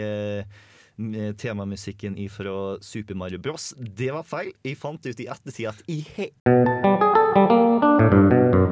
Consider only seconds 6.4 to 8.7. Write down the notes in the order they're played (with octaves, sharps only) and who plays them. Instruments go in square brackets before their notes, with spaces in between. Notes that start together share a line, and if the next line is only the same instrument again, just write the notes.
[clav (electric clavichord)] B2
A5
G3
G#4
A4
G3
A#3
D4
A2
G2
B2
F#2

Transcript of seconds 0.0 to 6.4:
eh, temamusikken fra Super Mario Bros. Det var feil. Jeg fant ut i ettertid at jeg har